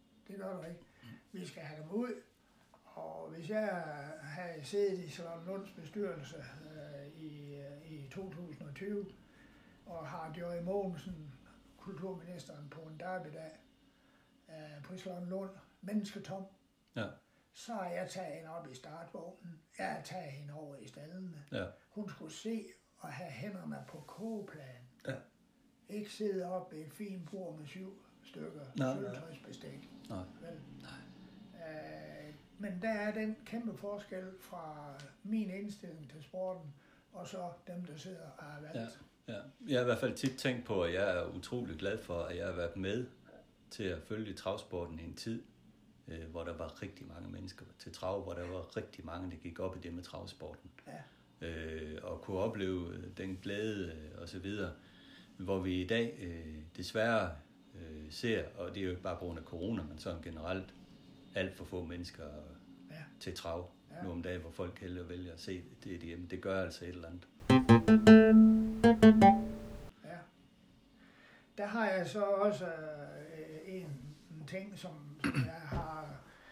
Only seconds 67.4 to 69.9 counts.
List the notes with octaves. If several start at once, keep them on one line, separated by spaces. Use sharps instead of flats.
C3
A#2
A3
A3
A#3
A3
G3